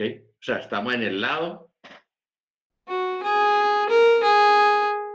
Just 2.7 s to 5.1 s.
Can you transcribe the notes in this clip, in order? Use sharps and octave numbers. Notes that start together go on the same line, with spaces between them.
F#4
G#4
A#4
G#4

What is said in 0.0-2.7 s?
O sea, estamos en el lado